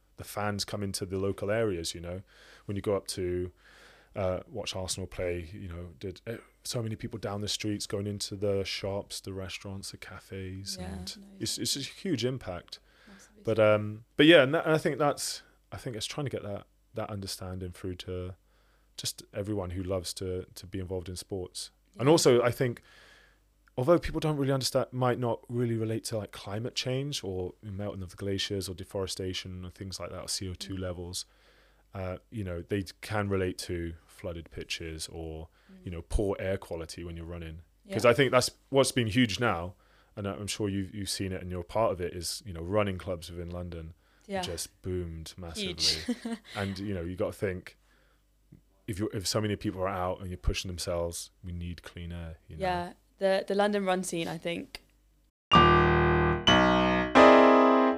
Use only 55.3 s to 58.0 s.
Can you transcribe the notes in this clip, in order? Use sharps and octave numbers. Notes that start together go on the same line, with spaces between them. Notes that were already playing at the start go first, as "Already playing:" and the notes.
D#1 D6 F7
B1 F#7
C4 E4 G#4 A#4 D5 D#5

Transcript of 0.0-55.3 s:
the fans come into the local areas. You know, when you go up to uh, watch Arsenal play, you know, did eh, so many people down the streets going into the shops, the restaurants, the cafes, yeah and no, it's it's a huge impact. But um, but yeah, and, that, and I think that's I think it's trying to get that that understanding through to just everyone who loves to to be involved in sports. And also, I think although people don't really understand, might not really relate to like climate change or melting of the glaciers or deforestation or things like that, or CO two Mm. levels. Uh, you know, they can relate to flooded pitches or Mm. you know poor air quality when you're running because Yeah. I think that's what's been huge now, and I'm sure you've you've seen it and you're part of it. Is you know running clubs within London yeah just boomed massively, and you know you got to think if you if so many people are out and you're pushing themselves, we need clean air. You know? Yeah, the the London run scene, I think,